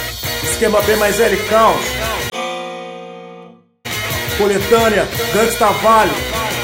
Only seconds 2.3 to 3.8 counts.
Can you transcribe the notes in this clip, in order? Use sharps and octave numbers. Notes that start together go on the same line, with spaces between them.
F3 A#3 B3 C#4 D4